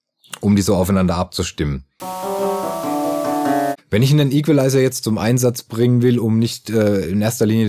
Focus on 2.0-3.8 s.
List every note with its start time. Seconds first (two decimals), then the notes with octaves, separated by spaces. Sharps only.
2.02 F#3
2.23 G3
2.38 F#3 G3
2.63 E3
2.83 D3
3.04 E3
3.25 D3
3.45 C#3